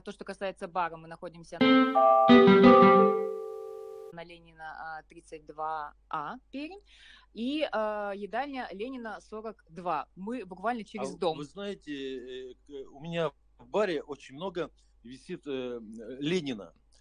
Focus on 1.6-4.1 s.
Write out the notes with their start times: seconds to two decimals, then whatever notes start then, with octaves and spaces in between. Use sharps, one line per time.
1.61 C4 A4
1.95 E5 G5 D6
2.29 B3 G4
2.47 G3
2.64 B3 C5 G5 D6
2.82 G3
2.99 A4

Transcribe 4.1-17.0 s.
на Ленина 32А, Пермь, и «Едальня Ленина 42». Мы буквально через а, дом. Вы знаете, у меня в баре очень много висит Ленина